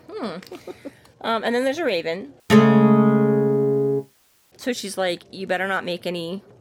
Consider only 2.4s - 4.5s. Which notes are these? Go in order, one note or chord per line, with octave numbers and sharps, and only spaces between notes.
C#3 G#3 A3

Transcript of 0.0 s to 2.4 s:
Hmm. um, and then there's a Raven.